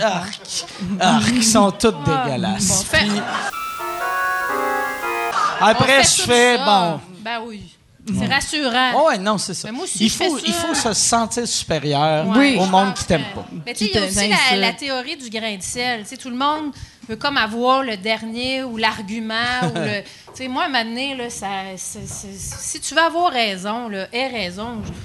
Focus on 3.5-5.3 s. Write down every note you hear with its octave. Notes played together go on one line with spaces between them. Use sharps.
D6 E6 F6
F4 A4 E5 A#5 E6
F#4 B4 C#5 F6
C4 D4 G4 G#4 C5 C#5
C6 F6
F4 A#4 G#5 B5 C6 D#6